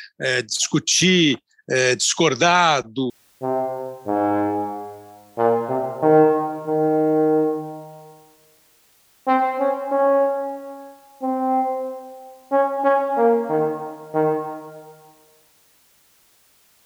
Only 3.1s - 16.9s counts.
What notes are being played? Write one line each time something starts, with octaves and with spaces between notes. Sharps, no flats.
C3
G#2
A#2
C3
D#3
D#3
C4
C#4
C#4
C4
C#4
C#4
A#3
D#3
D#3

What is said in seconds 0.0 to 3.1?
é, discutir, é, discordar